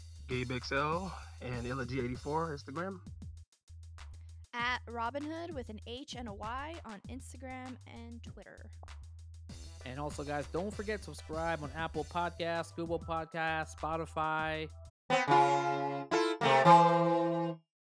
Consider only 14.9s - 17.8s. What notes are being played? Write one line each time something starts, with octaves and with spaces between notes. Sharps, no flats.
B3 C4
C#3 F4
E4 F4 A4
C3 A3 A#3
E3 C5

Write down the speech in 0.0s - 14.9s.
Gabe XL and Illa-G84 Instagram. At Robinhood with an H and a Y on Instagram and Twitter. And also, guys, don't forget to subscribe on Apple Podcasts, Google Podcasts, Spotify,